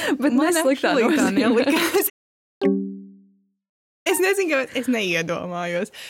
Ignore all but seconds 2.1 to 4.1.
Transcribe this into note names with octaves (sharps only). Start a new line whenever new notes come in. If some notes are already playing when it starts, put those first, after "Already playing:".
G3 C#4 G4